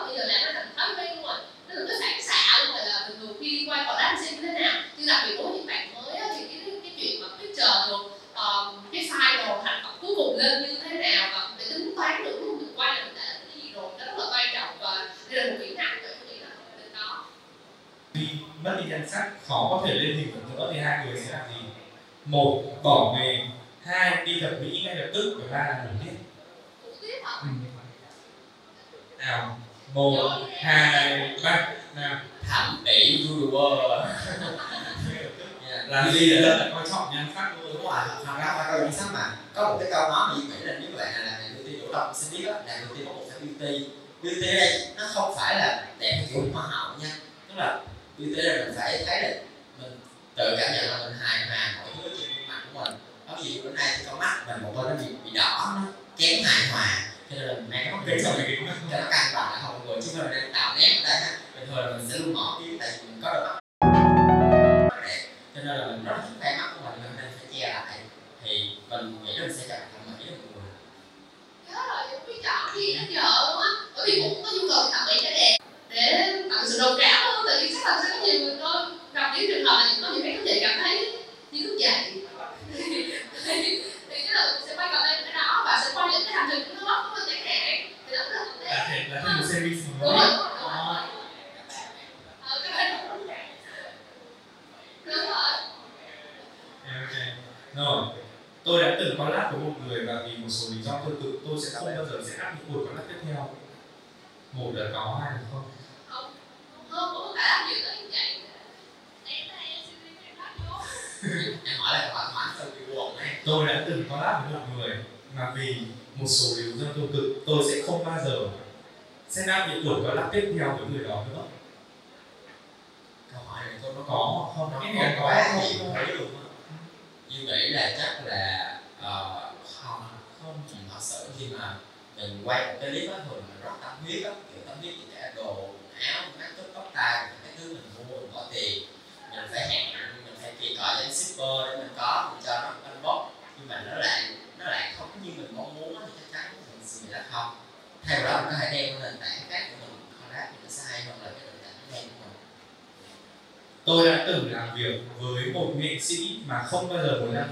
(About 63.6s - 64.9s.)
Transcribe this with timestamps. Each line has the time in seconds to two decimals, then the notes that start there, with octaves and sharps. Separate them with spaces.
63.82 E2 B2 F#3 G#5
63.94 A5
64.05 G#5
64.17 A5
64.29 F#5
64.41 E5
64.52 D#5
64.64 E5